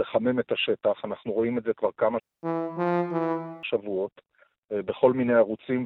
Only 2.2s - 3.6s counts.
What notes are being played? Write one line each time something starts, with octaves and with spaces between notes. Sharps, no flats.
E3
F3
E3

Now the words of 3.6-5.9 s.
שבועות, בכל מיני ערוצים